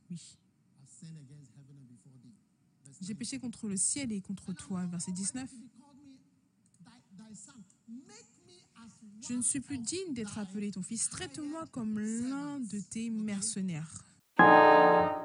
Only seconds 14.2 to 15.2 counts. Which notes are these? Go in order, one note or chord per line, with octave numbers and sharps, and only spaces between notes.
A#1 D3 D#4 G#5 C6 G#6